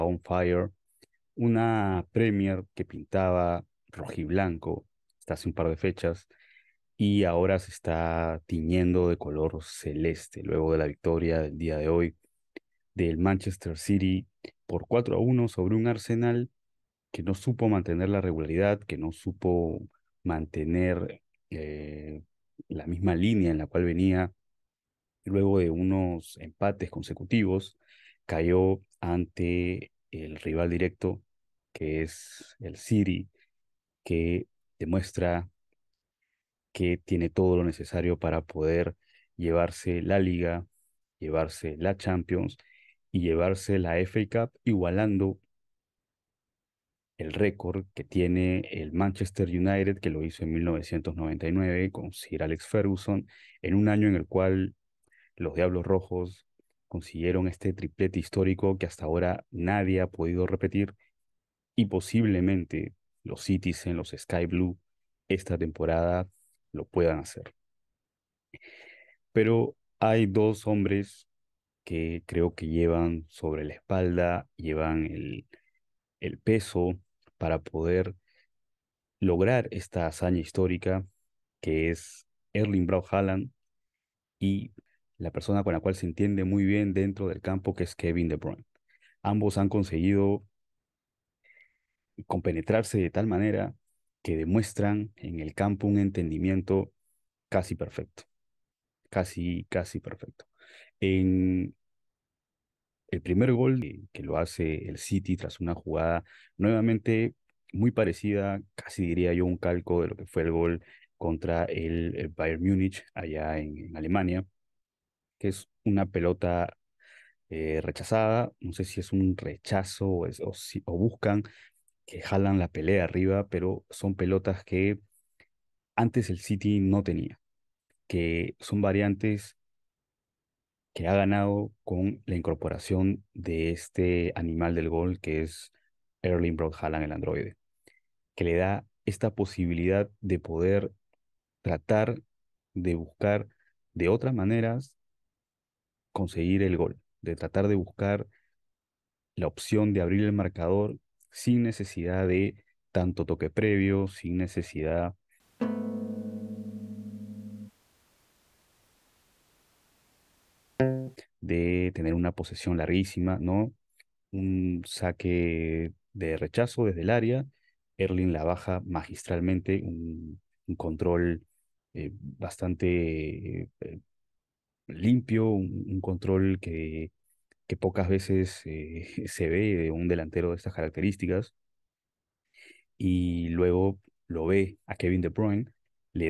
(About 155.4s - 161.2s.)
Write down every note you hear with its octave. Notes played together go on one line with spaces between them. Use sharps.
G#2 A3 B3
C3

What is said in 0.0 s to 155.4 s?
on fire. Una Premier que pintaba rojiblanco hasta hace un par de fechas y ahora se está tiñendo de color celeste luego de la victoria del día de hoy del Manchester City por 4 a 1 sobre un Arsenal que no supo mantener la regularidad, que no supo mantener eh, la misma línea en la cual venía luego de unos empates consecutivos, cayó ante el rival directo, que es el City, que demuestra que tiene todo lo necesario para poder llevarse la liga, llevarse la Champions y llevarse la FA Cup, igualando el récord que tiene el Manchester United, que lo hizo en 1999 con Sir Alex Ferguson, en un año en el cual los Diablos Rojos consiguieron este triplete histórico que hasta ahora nadie ha podido repetir y posiblemente los Cities en los Sky Blue esta temporada lo puedan hacer. Pero hay dos hombres que creo que llevan sobre la espalda, llevan el, el peso para poder lograr esta hazaña histórica que es Erling Braut Haaland y la persona con la cual se entiende muy bien dentro del campo que es Kevin De Bruyne. Ambos han conseguido compenetrarse de tal manera que demuestran en el campo un entendimiento casi perfecto. Casi, casi perfecto. En el primer gol que lo hace el City tras una jugada nuevamente muy parecida, casi diría yo un calco de lo que fue el gol contra el, Bayern Múnich allá en, Alemania, que es una pelota eh, rechazada, no sé si es un rechazo o, buscan que jalan la pelea arriba, pero son pelotas que antes el City no tenía, que son variantes que ha ganado con la incorporación de este animal del gol que es Erling Broad Haaland, el androide, que le da esta posibilidad de poder tratar de buscar de otras maneras conseguir el gol, de tratar de buscar la opción de abrir el marcador sin necesidad de tanto toque previo, sin necesidad